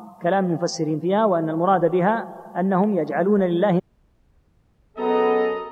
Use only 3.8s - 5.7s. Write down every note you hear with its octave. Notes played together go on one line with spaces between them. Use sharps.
F#2 B3 G#4 A4 D#5 A#5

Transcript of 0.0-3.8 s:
كلام المفسرين فيها وأن المراد بها أنهم يجعلون لله